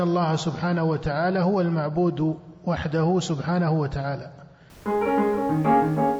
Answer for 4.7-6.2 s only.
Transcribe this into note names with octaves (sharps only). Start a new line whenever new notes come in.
G#3
C#4 A#4
G#3
C#4 A#4
D#3
A#3 C#4 G#4 C#5
D#3
A#3 C#4 G#4 C#5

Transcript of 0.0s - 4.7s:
الله سبحانه وتعالى هو المعبود وحده سبحانه وتعالى.